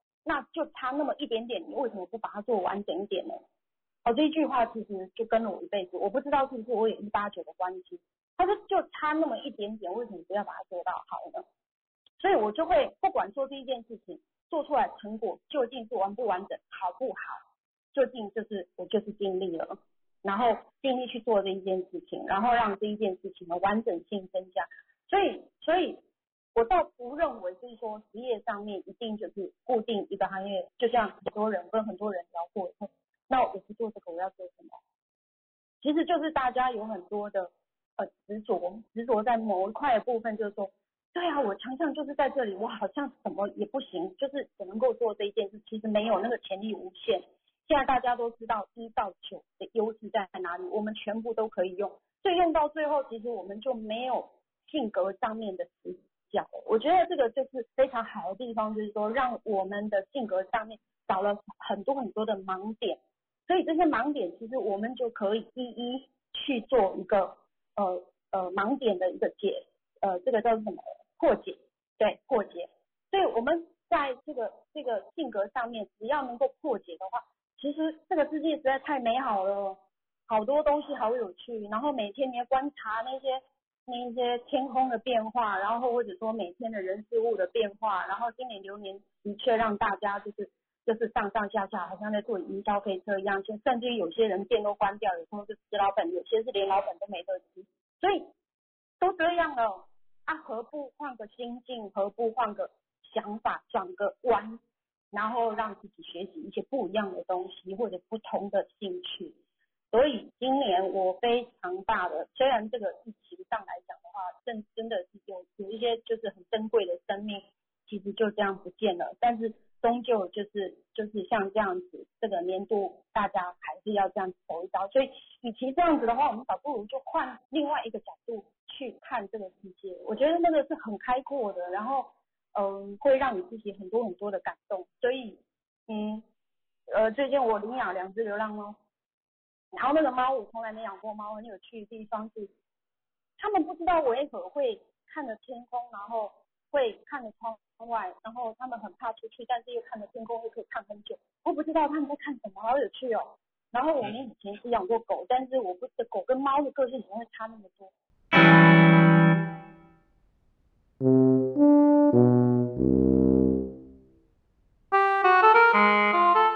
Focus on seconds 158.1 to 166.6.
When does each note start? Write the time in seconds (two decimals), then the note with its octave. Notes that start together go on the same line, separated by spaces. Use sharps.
158.33 E3 F#3 G3 C#4 E4
161.01 C3
161.57 D4
162.13 B2
162.78 C2
164.93 G4
165.24 F#4
165.43 A4
165.55 A#4
165.74 G#3
166.13 F4
166.35 A4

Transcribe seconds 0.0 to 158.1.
那就差那么一点点，你为什么不把它做完整一点呢？哦，这一句话其实就跟了我一辈子，我不知道是不是我有一八九的关系。他说就差那么一点点，为什么不要把它做到好呢？所以我就会不管做这一件事情，做出来成果究竟是完不完整，好不好，究竟就是我就是尽力了，然后尽力去做这一件事情，然后让这一件事情的完整性增加。所以，所以我倒不认为就是说职业上面一定就是固定一个行业，就像很多人跟很多人聊过。那我不做这个，我要做什么？其实就是大家有很多的呃执着，执着在某一块的部分，就是说，对啊，我强项就是在这里，我好像什么也不行，就是只能够做这一件事。其实没有那个潜力无限。现在大家都知道一到九的优势在哪里，我们全部都可以用。所以用到最后，其实我们就没有性格上面的死角。我觉得这个就是非常好的地方，就是说让我们的性格上面少了很多很多的盲点。所以这些盲点，其实我们就可以一一去做一个呃呃盲点的一个解，呃这个叫什么破解？对，破解。所以我们在这个这个性格上面，只要能够破解的话，其实这个世界实在太美好了，好多东西好有趣。然后每天你要观察那些那些天空的变化，然后或者说每天的人事物的变化，然后今年流年的确让大家就是。就是上上下下，好像在坐营销飞车一样，就甚至有些人店都关掉，有时候就吃老本，有些是连老本都没得吃，所以都这样了，啊，何不换个心境，何不换个想法，转个弯，然后让自己学习一些不一样的东西或者不同的兴趣。所以今年我非常大的，虽然这个疫情上来讲的话，真真的是有有一些就是很珍贵的生命，其实就这样不见了，但是。终究就是就是像这样子，这个年度大家还是要这样走一遭。所以，与其这样子的话，我们倒不如就换另外一个角度去看这个世界。我觉得那个是很开阔的，然后嗯，会让你自己很多很多的感动。所以，嗯，呃，最近我领养两只流浪猫，然后那个猫我从来没养过猫，很有趣的地方是，他们不知道我为何会看着天空，然后会看着窗窗。外，然后他们很怕出去，但是又看着天空，又可以看很久。我不知道他们在看什么，好有趣哦。然后我们以前是养过狗，但是我不知狗跟猫的个性怎么会差那么多。